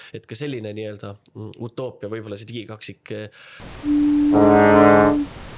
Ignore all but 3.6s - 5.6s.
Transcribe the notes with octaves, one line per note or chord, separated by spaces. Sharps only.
D4
G#2 D3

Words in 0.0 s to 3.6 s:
et ka selline nii-öelda mm, utoopia, võib-olla see digikaksik